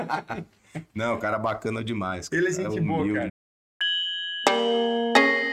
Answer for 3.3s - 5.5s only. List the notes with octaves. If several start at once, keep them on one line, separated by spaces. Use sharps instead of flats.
G#6 F#7 G7
G3 A#3
C#4 G#4 A#6 C7